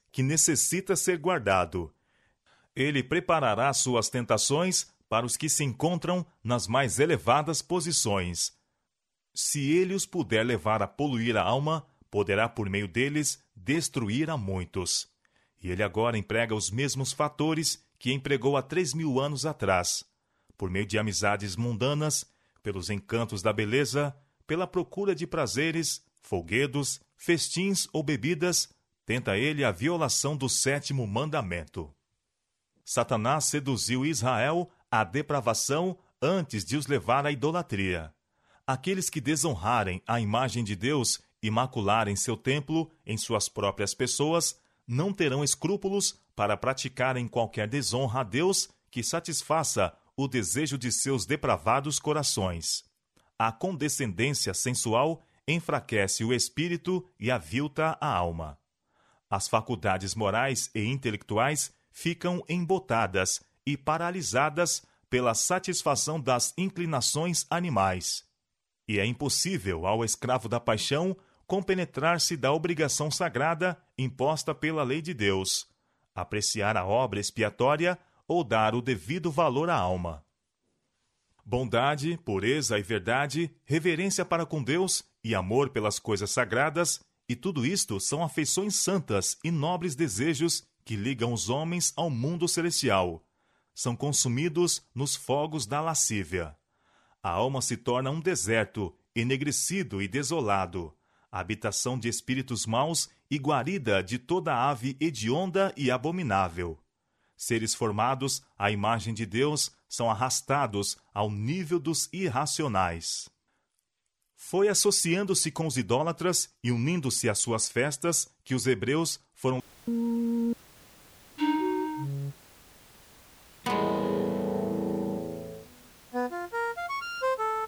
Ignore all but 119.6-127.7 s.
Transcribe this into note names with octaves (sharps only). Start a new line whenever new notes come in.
A#3
D4 D#4
F#4
C#3
E2 A2 G3 G#3 A#3 B3
B3
F4
A#4
F5
C#6
F6
C5
A4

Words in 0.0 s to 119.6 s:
que necessita ser guardado. Ele preparará suas tentações para os que se encontram nas mais elevadas posições. Se ele os puder levar a poluir a alma, poderá por meio deles destruir a muitos. E ele agora emprega os mesmos fatores que empregou há três mil anos atrás, por meio de amizades mundanas, pelos encantos da beleza, pela procura de prazeres, folguedos, festins ou bebidas, tenta ele a violação do sétimo mandamento. Satanás seduziu Israel à depravação antes de os levar à idolatria. Aqueles que desonrarem a imagem de Deus e macularem seu templo em suas próprias pessoas não terão escrúpulos para praticarem qualquer desonra a Deus que satisfaça o desejo de seus depravados corações. A condescendência sensual enfraquece o espírito e avilta a alma. As faculdades morais e intelectuais ficam embotadas e paralisadas pela satisfação das inclinações animais. E é impossível ao escravo da paixão compenetrar-se da obrigação sagrada imposta pela lei de Deus, apreciar a obra expiatória ou dar o devido valor à alma. Bondade, pureza e verdade, reverência para com Deus e amor pelas coisas sagradas, e tudo isto são afeições santas e nobres desejos que ligam os homens ao mundo celestial. São consumidos nos fogos da lascívia. A alma se torna um deserto, enegrecido e desolado, habitação de espíritos maus e guarida de toda ave hedionda e abominável. Seres formados à imagem de Deus são arrastados ao nível dos irracionais. Foi associando-se com os idólatras e unindo-se às suas festas que os hebreus foram